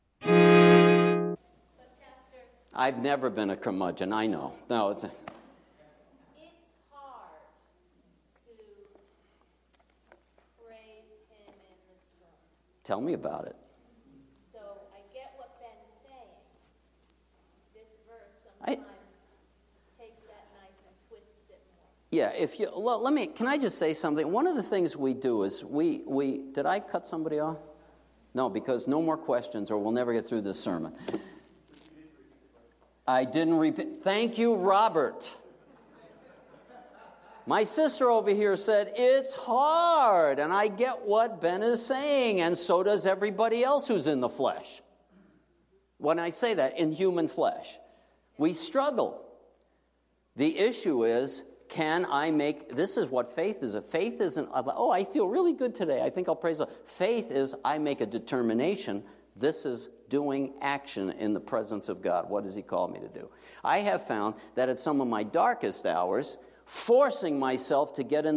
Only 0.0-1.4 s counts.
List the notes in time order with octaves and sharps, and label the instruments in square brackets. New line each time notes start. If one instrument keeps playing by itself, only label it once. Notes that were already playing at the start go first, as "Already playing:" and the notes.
[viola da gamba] F3 D#4 G#4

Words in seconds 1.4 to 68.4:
I've never been a curmudgeon, I know. No, it's. A, it's hard to praise him in the storm. Tell me about it. So I get what Ben's saying. This verse sometimes I, takes that knife and twists it more. Yeah, if you well, let me can I just say something? One of the things we do is we we did I cut somebody off? No, because no more questions or we'll never get through this sermon. I didn't repeat. Thank you, Robert. My sister over here said, It's hard. And I get what Ben is saying, and so does everybody else who's in the flesh. When I say that, in human flesh, we struggle. The issue is, can I make this is what faith is. A faith isn't oh, I feel really good today. I think I'll praise the faith is I make a determination. This is doing action in the presence of God. What does He call me to do? I have found that at some of my darkest hours, forcing myself to get in